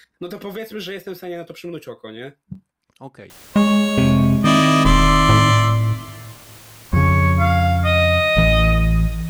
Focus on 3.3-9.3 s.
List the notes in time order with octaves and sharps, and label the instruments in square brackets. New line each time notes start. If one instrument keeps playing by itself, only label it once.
[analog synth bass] G#3 [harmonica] C#5
[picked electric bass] F1 C3
[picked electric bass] D#3 C4 [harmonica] E4 D5 D#5
[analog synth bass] E1 [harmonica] D5 E5 C6
[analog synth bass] A2
[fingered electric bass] F2 C#3 [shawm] C#5
[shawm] F5
D#5
[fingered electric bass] A1 E3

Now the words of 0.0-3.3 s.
no to powiedzmy, że jestem w stanie na to przymknąć oko, nie? Okej.